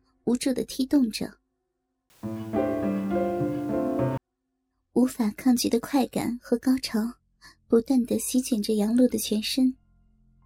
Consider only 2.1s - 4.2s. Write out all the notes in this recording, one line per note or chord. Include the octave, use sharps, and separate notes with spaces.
A2
A3 D4 G4 C5
G3
F4 C5
D3
A3 C4 F4
C3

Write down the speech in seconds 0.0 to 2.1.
无助的踢动着。